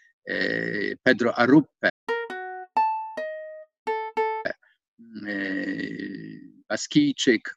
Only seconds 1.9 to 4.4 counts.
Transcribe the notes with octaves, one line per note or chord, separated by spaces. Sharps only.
A#4
F#4
A5
D#5
A4
A4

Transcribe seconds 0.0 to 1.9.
e, Pedro Aruppe,